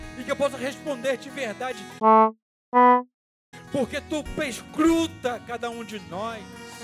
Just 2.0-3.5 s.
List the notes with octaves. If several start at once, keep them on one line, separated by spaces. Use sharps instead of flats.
A3
B3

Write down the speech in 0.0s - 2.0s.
E que eu possa responder de verdade.